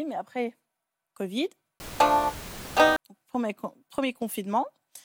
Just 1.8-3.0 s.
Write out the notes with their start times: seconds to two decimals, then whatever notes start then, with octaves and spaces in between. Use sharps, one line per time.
2.00 F3 A3 D4
2.77 G3 B3 D#4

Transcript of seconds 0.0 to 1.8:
Mais après Covid,